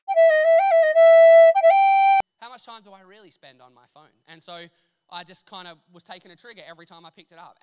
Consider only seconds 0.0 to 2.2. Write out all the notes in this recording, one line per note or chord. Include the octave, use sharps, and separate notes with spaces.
G5
E5
D#5
E5
G5
E5
D#5
E5
G5
E5
G5